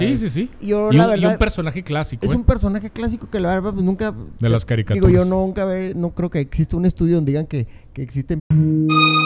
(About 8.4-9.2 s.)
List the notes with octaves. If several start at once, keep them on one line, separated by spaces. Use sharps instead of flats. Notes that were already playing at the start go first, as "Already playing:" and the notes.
D#3
D#6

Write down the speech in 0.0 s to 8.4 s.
Sí, sí, sí. Y yo, y, la un, y verdad, un personaje clásico. es ¿eh? un personaje clásico que la verdad pues, nunca... De las caricaturas. Digo, yo nunca ve, no creo que exista un estudio donde digan que, que existen